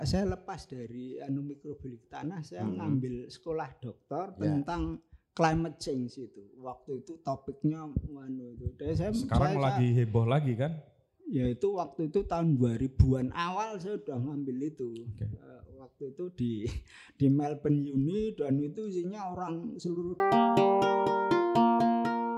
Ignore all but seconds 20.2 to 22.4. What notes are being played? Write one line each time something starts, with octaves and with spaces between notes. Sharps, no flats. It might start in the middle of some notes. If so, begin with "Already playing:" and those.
Already playing: G3 G4
A#3
G3
A#4
A#4
F4
A#3
A#3
A#4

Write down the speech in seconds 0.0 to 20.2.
saya lepas dari anu mikrobiologi tanah saya Mhm. ngambil sekolah dokter Ya. tentang climate change itu waktu itu topiknya anu itu Dan saya, Sekarang saya- lagi heboh lagi kan? Ya itu waktu itu tahun 2000-an awal saya udah ngambil itu Oke. Eh, waktu itu di di Melbourne Uni dan itu isinya orang seluruh